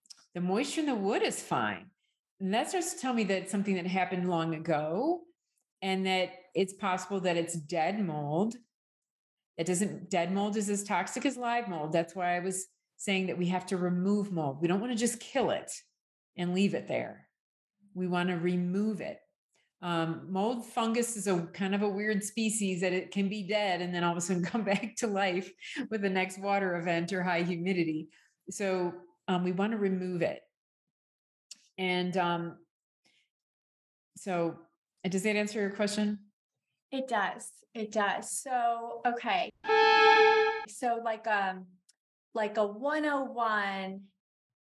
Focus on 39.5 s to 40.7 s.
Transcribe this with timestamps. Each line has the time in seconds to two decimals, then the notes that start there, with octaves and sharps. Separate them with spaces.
39.66 A4 G#5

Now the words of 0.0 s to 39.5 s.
the moisture in the wood is fine. And that starts to tell me that something that happened long ago and that it's possible that it's dead mold. It doesn't, dead mold is as toxic as live mold. That's why I was saying that we have to remove mold. We don't want to just kill it and leave it there. We want to remove it. Um, mold fungus is a kind of a weird species that it can be dead and then all of a sudden come back to life with the next water event or high humidity. So um, we want to remove it. And um, so, does that answer your question? It does. It does. So, okay.